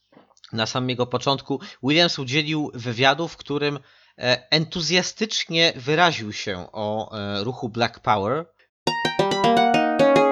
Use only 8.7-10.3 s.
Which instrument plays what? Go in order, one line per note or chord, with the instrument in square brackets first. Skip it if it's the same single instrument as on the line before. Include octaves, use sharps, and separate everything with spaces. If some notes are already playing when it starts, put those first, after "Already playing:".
[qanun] A#5
G5
G3
B5
A#3
F#5
D#4
C#4
G#4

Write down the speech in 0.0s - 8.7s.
na samym jego początku, Williams udzielił wywiadu, w którym e, entuzjastycznie wyraził się o e, ruchu Black Power,